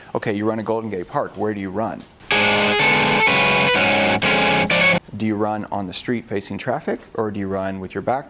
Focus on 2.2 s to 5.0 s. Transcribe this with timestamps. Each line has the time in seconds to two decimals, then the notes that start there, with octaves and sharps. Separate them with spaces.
2.32 G#2 F3 G#3 D4 G#4
2.79 D3 G#3 B3 A4
3.27 F#2 C#3 G#3 C#4 B4
3.75 G#2 F#3 C#4
4.23 F2 D3 G#3 C#4
4.71 G#2 F3 D5
4.81 C#5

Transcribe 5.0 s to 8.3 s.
Do you run on the street facing traffic, or do you run with your back